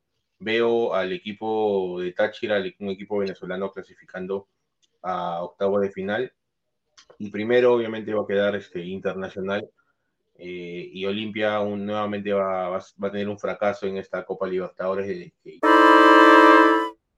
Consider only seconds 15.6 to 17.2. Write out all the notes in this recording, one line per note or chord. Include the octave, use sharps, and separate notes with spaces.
D#4 E4 A4 C5 D5 B5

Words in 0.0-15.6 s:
Veo al equipo de Táchira, un equipo venezolano clasificando a octavo de final. Y primero, obviamente, va a quedar este internacional. Eh, y Olimpia nuevamente va, va, a tener un fracaso en esta Copa Libertadores, que